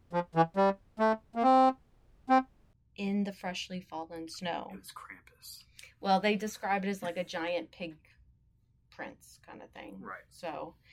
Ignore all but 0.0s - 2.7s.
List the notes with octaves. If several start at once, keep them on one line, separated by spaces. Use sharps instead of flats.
F3
E3
G3
A3
A#3
C4
C4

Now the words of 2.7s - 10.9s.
in the freshly fallen snow. it was Krampus Well, they describe it as like a giant pig prints kind of thing. right So,